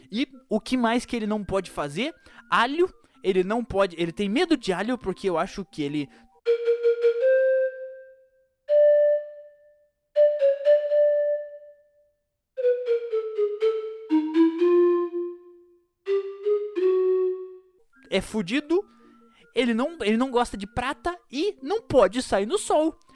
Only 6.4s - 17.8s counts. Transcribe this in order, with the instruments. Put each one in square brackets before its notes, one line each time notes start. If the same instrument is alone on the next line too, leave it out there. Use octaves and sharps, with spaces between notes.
[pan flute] A#4
A#4
A#4
A#4
C5
D5
D5
C#5
D5
D5
C5
B4
A#4
A4
G#4
A4
D#4
E4
F4
G4
G#4
F4
F#4